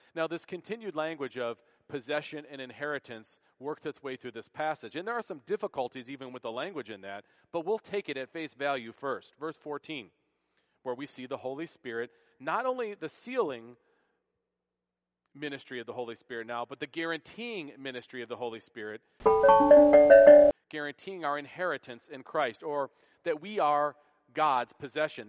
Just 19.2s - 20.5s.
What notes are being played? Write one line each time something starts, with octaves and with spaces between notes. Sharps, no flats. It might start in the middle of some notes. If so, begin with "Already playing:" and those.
A4 G5 B5
C#5
A5 C#6
D4
D5
D4
A4 D5 F#5
C#5 E5
D4 D5 F#5